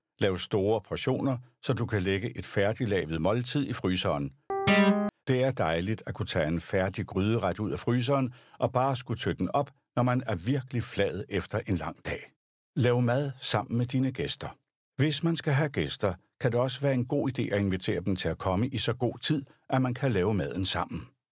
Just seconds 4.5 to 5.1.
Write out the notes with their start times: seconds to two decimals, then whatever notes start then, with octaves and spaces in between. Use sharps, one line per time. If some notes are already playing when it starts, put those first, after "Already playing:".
Already playing: G4
4.68 G3 G#3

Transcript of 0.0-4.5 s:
Lav store portioner, så du kan lægge et færdiglavet måltid i fryseren.